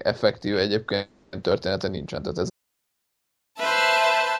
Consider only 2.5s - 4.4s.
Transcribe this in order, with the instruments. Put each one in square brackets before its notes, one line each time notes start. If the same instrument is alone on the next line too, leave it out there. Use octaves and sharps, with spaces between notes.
[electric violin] B4 C5 [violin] E5 A5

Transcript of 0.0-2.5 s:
effektív egyébként története nincsen, tehát ez